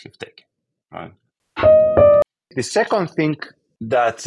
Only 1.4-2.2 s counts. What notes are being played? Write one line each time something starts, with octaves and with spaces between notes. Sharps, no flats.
D#5
D5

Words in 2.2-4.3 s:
The second thing that